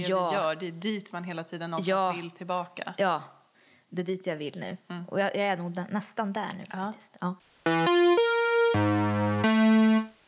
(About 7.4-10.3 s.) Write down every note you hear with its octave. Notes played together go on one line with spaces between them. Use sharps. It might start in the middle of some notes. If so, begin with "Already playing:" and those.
E3
F4
A#4
G#2
A3